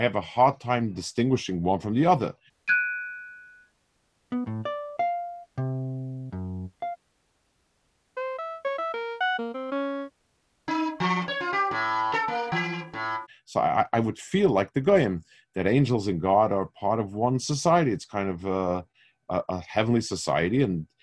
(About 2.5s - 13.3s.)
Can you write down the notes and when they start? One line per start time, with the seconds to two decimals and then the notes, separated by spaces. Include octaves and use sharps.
2.68 F#6 G#6 D7 D#7
4.32 B3
4.47 A2
4.65 D5
4.99 F5
5.58 C3
6.32 F#2
6.82 F5
8.17 C5
8.39 E5
8.65 C#5
8.78 E5
8.94 A#4
9.21 F#5
9.39 A#3
9.54 C4
9.72 C#4
10.68 D#4
11.00 F3
11.28 C#5
11.41 F4
11.53 G4
11.71 A2
12.13 A4
12.28 A#3
12.52 E3
12.93 A2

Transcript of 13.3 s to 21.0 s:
So I, I, would feel like the Goyim, that angels and God are part of one society. It's kind of a, a, a heavenly society, and